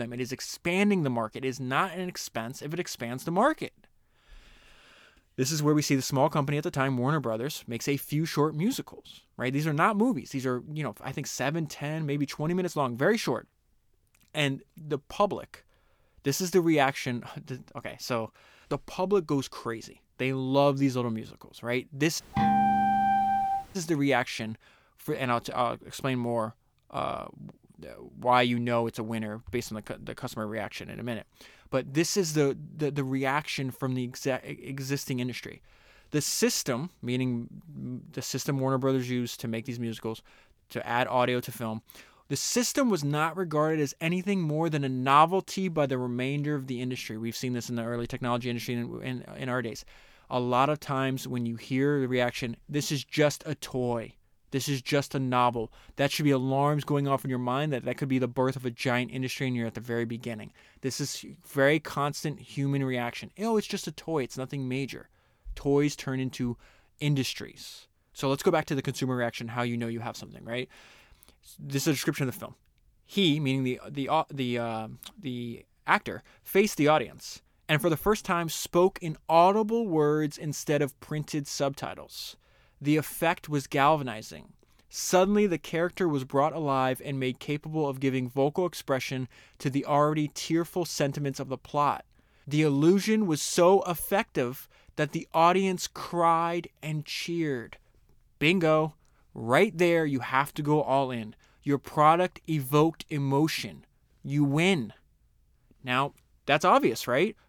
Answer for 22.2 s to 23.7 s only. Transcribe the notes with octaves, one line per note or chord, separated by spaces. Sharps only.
C#2 A#2 G5